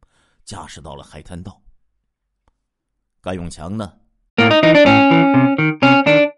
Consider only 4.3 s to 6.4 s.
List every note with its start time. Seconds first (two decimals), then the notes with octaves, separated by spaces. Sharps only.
4.38 A2 A#3
4.51 D#4
4.63 E3 D#4
4.75 D4
4.86 A2 C#4
5.11 E3
5.34 C3
5.58 D#3
5.82 C3 C#4
6.06 D#3 D4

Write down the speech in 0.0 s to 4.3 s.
驾驶到了海滩道。甘永强呢，